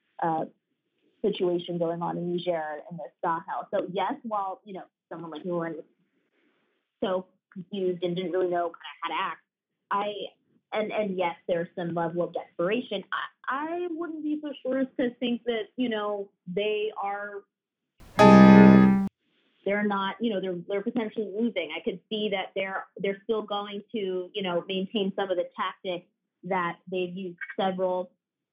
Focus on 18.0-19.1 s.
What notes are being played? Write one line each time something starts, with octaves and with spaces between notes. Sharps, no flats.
C2 G3 G#3 G#4 G#5 A5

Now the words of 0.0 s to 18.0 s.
uh, situation going on in Niger and the Sahel. So yes, while you know someone like Nuland was so confused and didn't really know kind of how to act. I and and yes, there's some level of desperation. I, I wouldn't be so sure as to think that you know they are